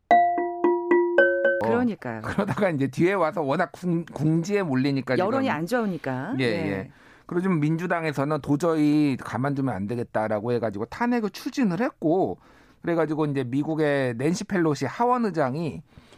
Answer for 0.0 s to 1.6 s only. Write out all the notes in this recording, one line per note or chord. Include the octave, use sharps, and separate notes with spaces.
F4 F5
F4
F4
F4
C#5
C#5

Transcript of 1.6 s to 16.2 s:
그러니까요. 그러다가 이제 뒤에 와서 워낙 궁, 지에 몰리니까 여론이 안 좋으니까. 예, 예. 예. 좀 민주당에서는 도저히 가만두면 안 되겠다라고 해가지고 탄핵을 추진을 했고 그래가지고 이제 미국의 낸시 펠로시 하원 의장이